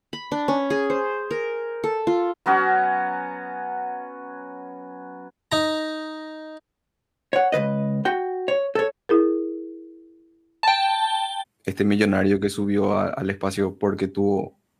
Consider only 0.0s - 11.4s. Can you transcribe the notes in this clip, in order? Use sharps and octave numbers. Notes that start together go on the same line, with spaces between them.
B5
D4
C#4
G#4
C5
A#4
A4
F4
F#3 B3 C#4 F#4
D#4 A#5
C#5 F#5
C#2 C3 B4 D#5
F#4 G5
C#5
A4 C#5
E4 G#4 A#4
G5 A5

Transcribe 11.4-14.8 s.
este millonario que subió al espacio porque tuvo